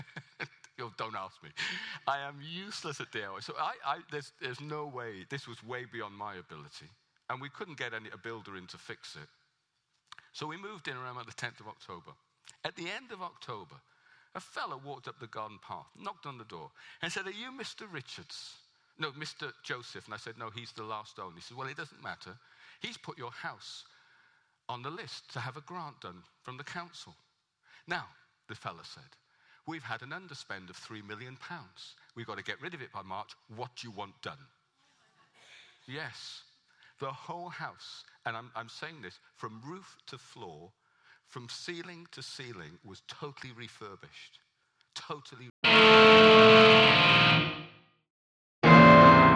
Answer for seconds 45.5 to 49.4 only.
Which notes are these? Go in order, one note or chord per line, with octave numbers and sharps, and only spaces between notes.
D#3 F3 A3
G#1 D#2 A#2 C#3 E3 C5
C3 C4